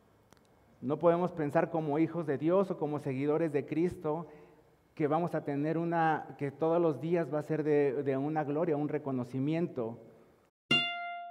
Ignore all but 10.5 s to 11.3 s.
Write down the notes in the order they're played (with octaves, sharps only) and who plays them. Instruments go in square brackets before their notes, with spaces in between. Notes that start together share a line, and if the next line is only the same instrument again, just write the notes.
[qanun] F5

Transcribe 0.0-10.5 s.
No podemos pensar como hijos de Dios o como seguidores de Cristo que vamos a tener una, que todos los días va a ser de, de una gloria, un reconocimiento,